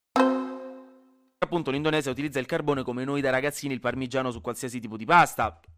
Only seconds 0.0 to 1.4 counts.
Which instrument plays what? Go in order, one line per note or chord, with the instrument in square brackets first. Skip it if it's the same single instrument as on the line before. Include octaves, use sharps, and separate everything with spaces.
[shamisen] C4 F#4 C5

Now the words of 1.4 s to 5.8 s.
appunto l'Indonesia utilizza il carbone come noi da ragazzini il parmigiano su qualsiasi tipo di pasta